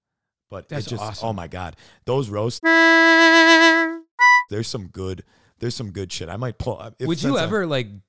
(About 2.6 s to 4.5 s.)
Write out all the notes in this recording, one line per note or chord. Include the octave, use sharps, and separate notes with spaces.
E4
B5